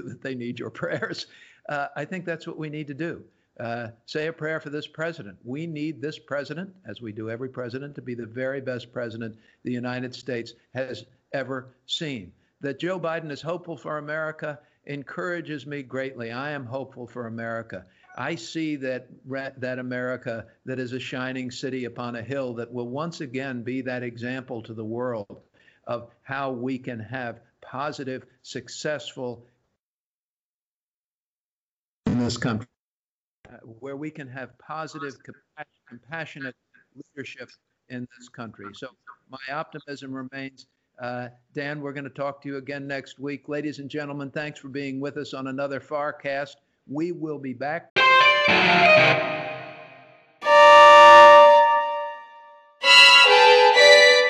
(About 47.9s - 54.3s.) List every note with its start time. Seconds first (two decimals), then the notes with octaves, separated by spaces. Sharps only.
47.98 C5 C6
48.20 D5
48.49 A2 F#3
48.62 F3 F#3
48.86 D#5
48.97 C3 D#3
50.45 D5 A#5
52.85 C#5 B5 E6 F6
53.26 G#4 B4 G5 A5
53.73 B4 D5 B6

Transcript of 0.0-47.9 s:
that they need your prayers, uh, I think that's what we need to do. Uh, say a prayer for this president. We need this president, as we do every president, to be the very best president the United States has ever seen. That Joe Biden is hopeful for America encourages me greatly. I am hopeful for America. I see that that America that is a shining city upon a hill that will once again be that example to the world of how we can have positive, successful in this country. Uh, where we can have positive, compassionate leadership in this country. So my optimism remains. Uh, Dan, we're going to talk to you again next week. Ladies and gentlemen, thanks for being with us on another FarrCast. We will be back